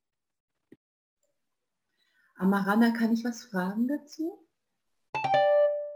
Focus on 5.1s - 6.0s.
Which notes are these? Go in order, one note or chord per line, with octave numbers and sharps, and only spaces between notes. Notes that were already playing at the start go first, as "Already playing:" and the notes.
A5
G5
D5